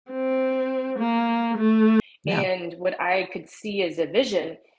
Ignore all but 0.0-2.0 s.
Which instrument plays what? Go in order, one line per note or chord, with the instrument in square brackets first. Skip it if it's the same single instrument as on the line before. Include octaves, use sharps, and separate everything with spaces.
[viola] C4
A#3
A3